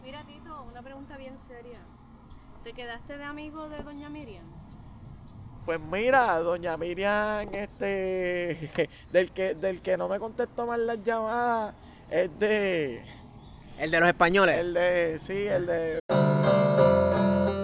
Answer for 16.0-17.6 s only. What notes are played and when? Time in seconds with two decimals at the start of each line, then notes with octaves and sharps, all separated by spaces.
16.10 D2 C3 G3
16.43 D2 C3 G3 C5
16.77 F2 C3 G3
17.12 F2 C3 G3
17.47 G3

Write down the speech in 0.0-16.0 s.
Mira, Tito, una pregunta bien seria. ¿Te quedaste de amigo de Doña Miriam? Pues mira, doña Miriam, este, del que, del que no me contestó más las llamadas, es de, El de los españoles. el de, sí, el de...